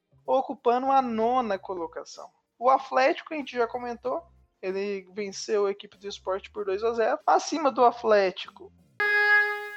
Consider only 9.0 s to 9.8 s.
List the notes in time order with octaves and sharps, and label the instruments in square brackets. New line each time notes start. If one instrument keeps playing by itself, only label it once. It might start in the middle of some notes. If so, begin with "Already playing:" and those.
Already playing: [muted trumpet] G#4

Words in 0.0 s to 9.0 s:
ocupando a nona colocação. O Atlético, a gente já comentou, ele venceu a equipe do esporte por 2 a 0 Acima do Atlético,